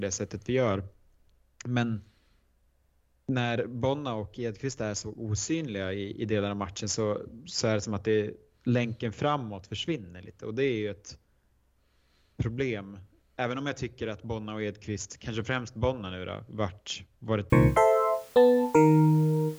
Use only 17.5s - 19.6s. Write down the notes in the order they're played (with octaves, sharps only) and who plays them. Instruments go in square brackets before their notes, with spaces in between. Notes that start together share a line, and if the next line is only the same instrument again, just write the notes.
[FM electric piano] C2 A#2 D#3 C5 C#6
A4 C5 E5 C6
B3 A5
D#3 A#4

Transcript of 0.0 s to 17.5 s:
det sättet vi gör. Men när Bonna och Edqvist är så osynliga i, i delar av matchen så, så är det som att det, länken framåt försvinner lite och det är ju ett problem. Även om jag tycker att Bonna och Edqvist, kanske främst Bonna nu då, varit, varit